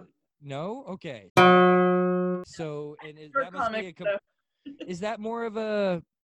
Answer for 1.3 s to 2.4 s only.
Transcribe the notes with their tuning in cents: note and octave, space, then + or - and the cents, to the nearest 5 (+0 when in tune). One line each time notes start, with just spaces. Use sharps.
F#3 -40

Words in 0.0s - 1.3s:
Uh, No. Okay.